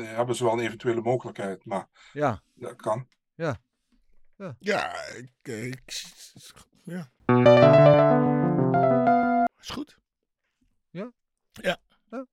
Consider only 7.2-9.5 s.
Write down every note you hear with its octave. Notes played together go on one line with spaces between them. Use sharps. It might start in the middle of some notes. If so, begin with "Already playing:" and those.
B2
B2 D5
D5
D3 E5
D3 E5
D5
D3
E5
B3
D3
F3
C3
C3 F5
E5
B3
B3 F5
B3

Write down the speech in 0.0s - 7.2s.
hebben ze wel een eventuele mogelijkheid. Maar Ja, dat kan. Ja, ik, eh, ik, ja,